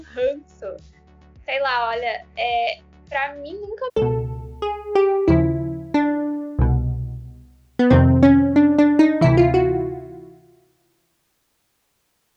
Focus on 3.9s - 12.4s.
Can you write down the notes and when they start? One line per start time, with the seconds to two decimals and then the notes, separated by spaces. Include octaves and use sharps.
3.96 C#2 A4
4.02 B2
4.62 G#4
4.95 G4
5.28 D#2 C#3 F3 E4
5.94 D4
6.59 C2 B2
7.79 B3
7.90 F2 C3 D#3 C4
8.23 C#4
8.56 D4
8.79 D4
8.99 D#4
9.21 D2 C3 E3 E4
9.37 F4
9.54 F#4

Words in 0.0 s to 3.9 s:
ranço sei lá, olha, é, pra mim nunca